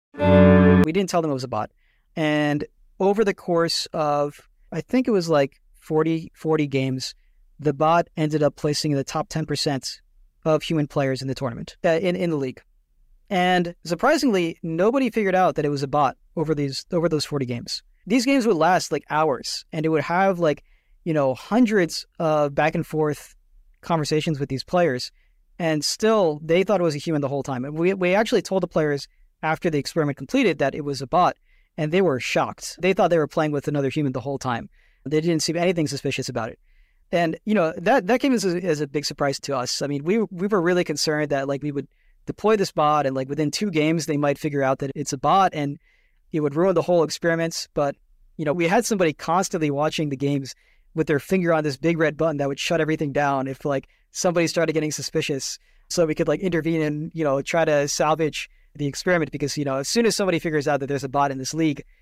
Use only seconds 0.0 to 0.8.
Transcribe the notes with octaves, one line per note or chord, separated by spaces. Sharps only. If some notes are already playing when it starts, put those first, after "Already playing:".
F#2 D3 D4